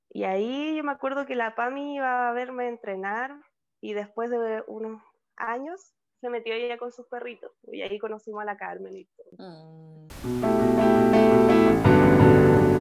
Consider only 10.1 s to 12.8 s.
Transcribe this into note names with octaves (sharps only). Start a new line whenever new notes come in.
B2
A3 E4 G4
B2
A3 E4 G4
B2
A3 E4 G4
B2
A3 E4 G4
A1
G2 D3 F#3 B3
A1
G2 D3 F#3 B3
A1
D3 F#3 B3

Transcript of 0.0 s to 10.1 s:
Y ahí yo me acuerdo que la PAMI iba a verme entrenar y después de unos años se metió ella con sus perritos y ahí conocimos a la Carmen y todo.